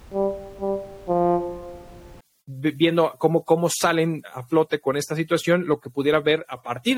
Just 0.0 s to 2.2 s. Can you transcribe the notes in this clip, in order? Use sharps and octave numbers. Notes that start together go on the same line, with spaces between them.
G3
G3
F3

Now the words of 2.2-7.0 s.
viendo cómo, cómo salen a flote con esta situación, lo que pudiera ver a partir